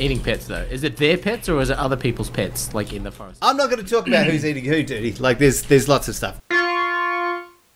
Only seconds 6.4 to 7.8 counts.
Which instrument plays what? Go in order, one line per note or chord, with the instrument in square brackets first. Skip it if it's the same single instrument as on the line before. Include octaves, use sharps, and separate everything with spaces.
[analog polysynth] F4 C#6